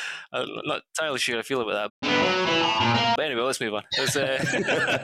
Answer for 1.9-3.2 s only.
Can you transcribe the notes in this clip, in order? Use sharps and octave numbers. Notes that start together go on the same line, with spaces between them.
D3 B3
F#3
E3
A5 B5
A#2
A#4 F5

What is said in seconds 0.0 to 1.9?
I'm not entirely sure I feel about that.